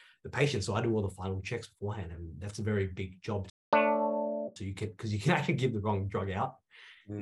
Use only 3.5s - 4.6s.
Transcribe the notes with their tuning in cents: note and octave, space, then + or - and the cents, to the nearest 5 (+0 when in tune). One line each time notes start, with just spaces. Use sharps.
A3 +15 D4 +0 C#5 -15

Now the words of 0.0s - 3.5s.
the patient. So I do all the final checks beforehand, and that's a very big job.